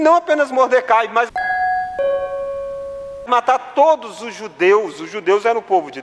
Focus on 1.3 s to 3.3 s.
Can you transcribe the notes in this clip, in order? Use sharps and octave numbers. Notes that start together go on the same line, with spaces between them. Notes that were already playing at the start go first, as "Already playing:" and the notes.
F#5 G#6
C#5